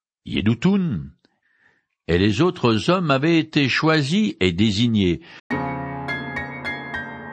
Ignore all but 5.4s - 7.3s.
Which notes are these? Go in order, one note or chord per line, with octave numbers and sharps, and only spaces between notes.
E2 C#3 F3 A#6 C#7
G#6 C7
A#6 C#7
G#6 C7
G6 A#6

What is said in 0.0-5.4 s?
Yedutun, et les autres hommes avaient été choisis et désignés